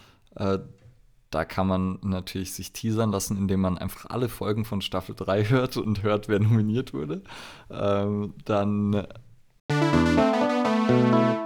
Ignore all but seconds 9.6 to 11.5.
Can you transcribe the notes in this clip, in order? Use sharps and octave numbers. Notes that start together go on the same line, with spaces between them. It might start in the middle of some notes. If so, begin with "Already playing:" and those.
D3 D4
E4
E2 D4
D4
A3 C4
B3
D4
B3
A3 B3
B2
E4